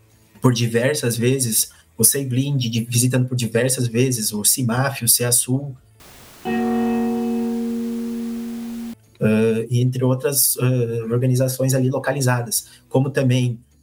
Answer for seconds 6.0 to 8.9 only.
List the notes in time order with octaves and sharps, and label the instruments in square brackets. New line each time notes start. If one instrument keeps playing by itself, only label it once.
[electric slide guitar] A#3 F#4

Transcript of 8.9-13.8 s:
uh, entre outras uh, organizações ali localizadas, como também